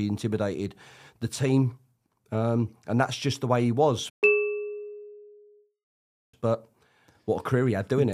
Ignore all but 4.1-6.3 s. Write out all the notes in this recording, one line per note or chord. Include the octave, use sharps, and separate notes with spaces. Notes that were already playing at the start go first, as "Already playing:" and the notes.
G#4 E7